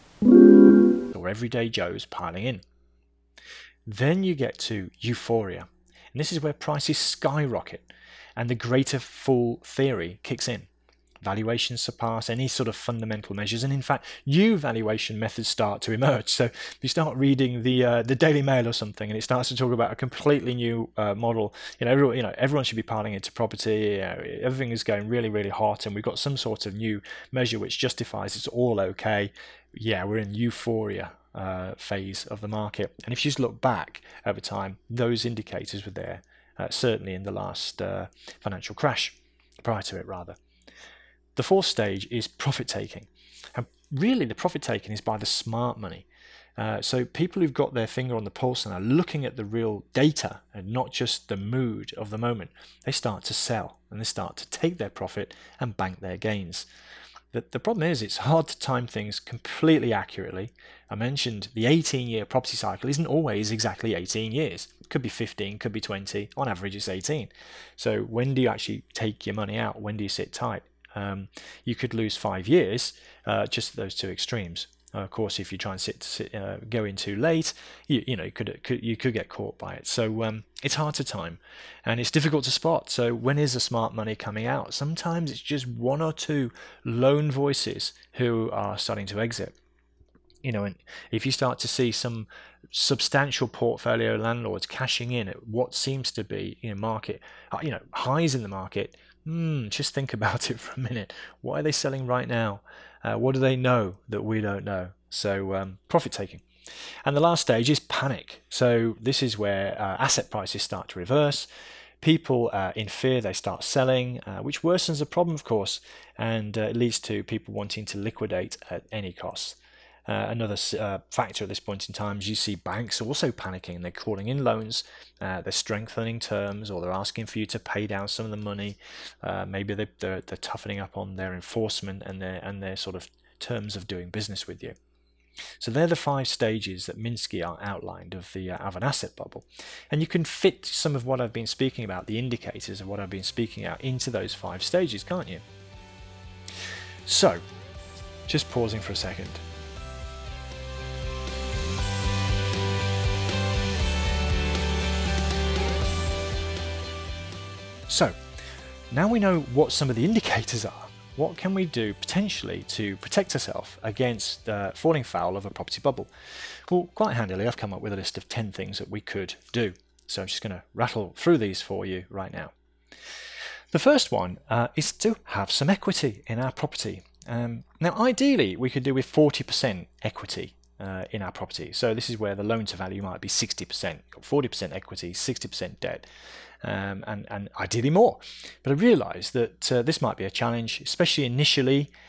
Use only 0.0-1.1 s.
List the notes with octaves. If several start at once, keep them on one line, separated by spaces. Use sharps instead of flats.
G#3 B3 C#4 F4 G4